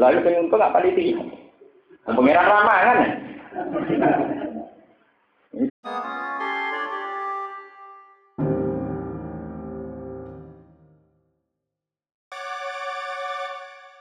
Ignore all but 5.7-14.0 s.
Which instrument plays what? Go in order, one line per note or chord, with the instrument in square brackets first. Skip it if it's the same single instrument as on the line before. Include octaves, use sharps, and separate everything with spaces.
[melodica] G#3 A#3 B3 D#6
C#4 F4
G4 A4 G#5 C6
D4 F4 C#5 D5
G4
[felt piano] A1 D#2 D#3 G3 C4 G4
[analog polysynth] C#5 F#5 D6 A6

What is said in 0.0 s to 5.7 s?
lalu pengen untuk apa pasti. Pengiran ramah kan? Ini